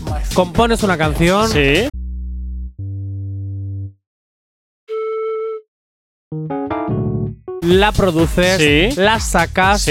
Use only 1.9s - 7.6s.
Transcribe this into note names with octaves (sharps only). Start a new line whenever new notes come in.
B1
G2
A4
D#3
C#4 G#4 F#5
D#4 E4 A4 F5 G#5 D6
B1 A2 D3 G#3 A3 F#4
F#4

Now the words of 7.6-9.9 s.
la produces, Sí. la sacas, Sí.